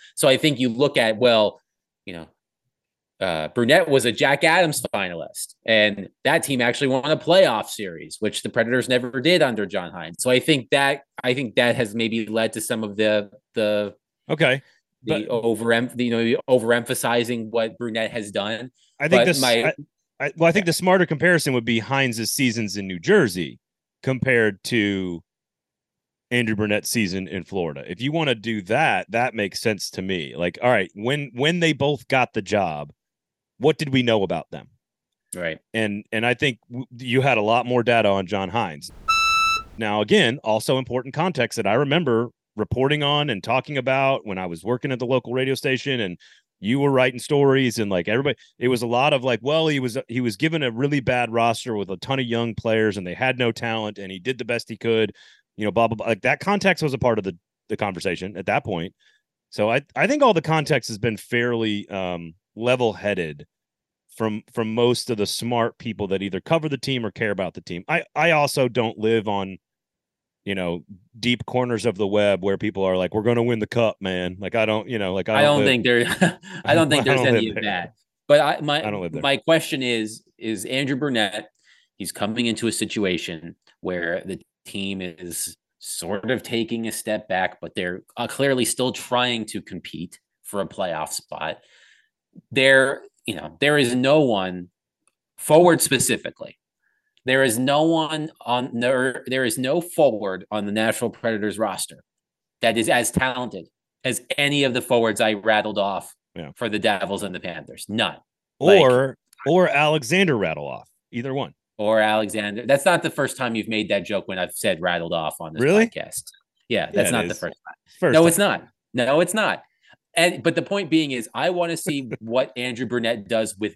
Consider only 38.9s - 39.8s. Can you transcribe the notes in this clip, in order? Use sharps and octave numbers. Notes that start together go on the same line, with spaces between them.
E6